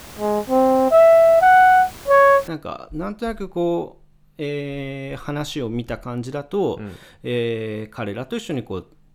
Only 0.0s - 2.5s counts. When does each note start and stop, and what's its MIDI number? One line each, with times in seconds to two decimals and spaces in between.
0.19 0.40 56
0.50 0.87 60
0.91 1.41 76
1.42 1.84 78
2.08 2.38 73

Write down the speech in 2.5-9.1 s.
なんかなんとなくこう、えー話を見た感じだと、えー彼らと一緒にこう